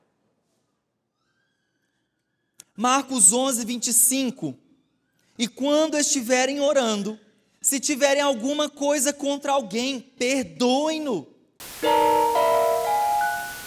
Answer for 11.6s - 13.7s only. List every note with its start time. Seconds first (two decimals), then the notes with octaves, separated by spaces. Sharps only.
11.83 D#4 A#4 B4 D5 A5 A#5
12.35 A#4 D5 E5 F5 B5
12.85 F5 G#5
13.21 F#6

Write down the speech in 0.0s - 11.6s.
Marcos 11, 25. E quando estiverem orando, se tiverem alguma coisa contra alguém, perdoem-no,